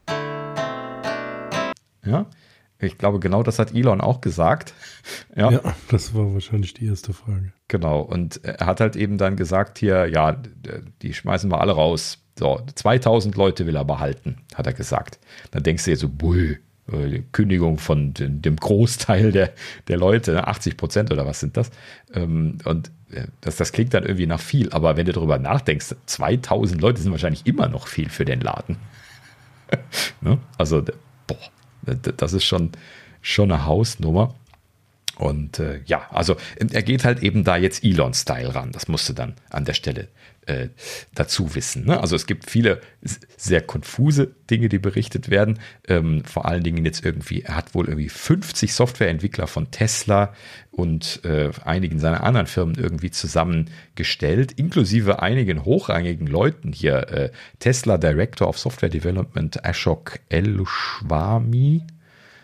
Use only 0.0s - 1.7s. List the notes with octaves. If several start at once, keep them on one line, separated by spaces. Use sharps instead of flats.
D3 A3 E4
B2 A3 C4
B2 A3 D4
G3 C4 E4